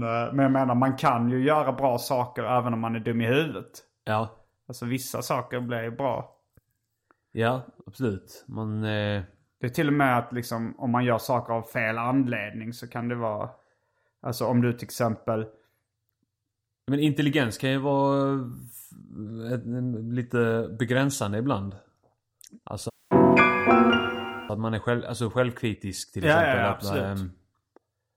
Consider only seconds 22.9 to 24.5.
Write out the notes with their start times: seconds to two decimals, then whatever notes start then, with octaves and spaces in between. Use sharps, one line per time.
23.11 G2 C#3 F#3 B3 E4
23.37 D6 F#6 G#6 C7 D7 D#7
23.66 A#3 B3 F4 F#4 G5 E6
23.90 F6 F7